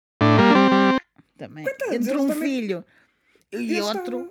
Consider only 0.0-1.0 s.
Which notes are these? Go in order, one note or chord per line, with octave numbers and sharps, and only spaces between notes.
A2 D4
G3 A#3
D4
G3 C4
G3